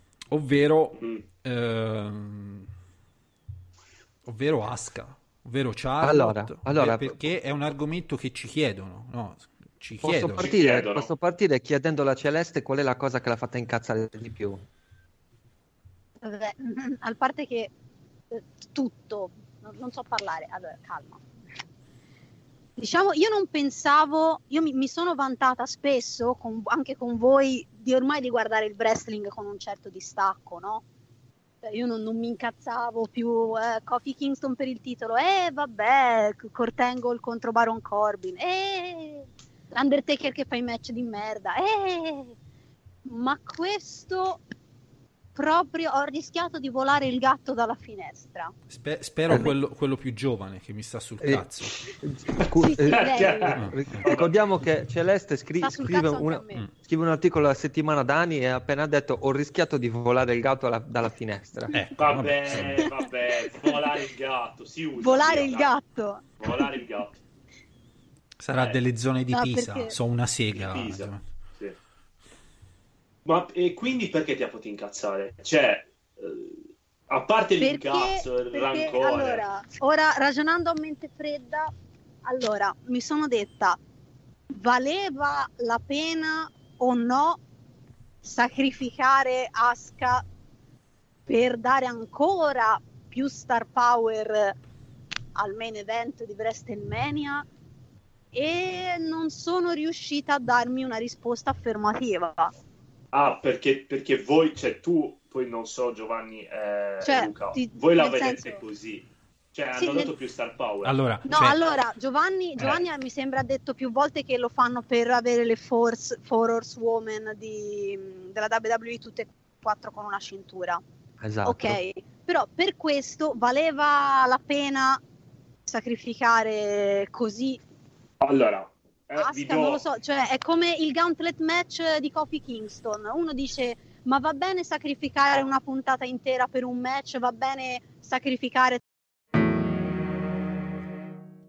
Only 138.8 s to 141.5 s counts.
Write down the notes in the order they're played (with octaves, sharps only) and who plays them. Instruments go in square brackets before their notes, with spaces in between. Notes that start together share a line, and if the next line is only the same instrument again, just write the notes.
[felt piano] E2 F#4 B6 [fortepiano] A2 [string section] D#3 F#3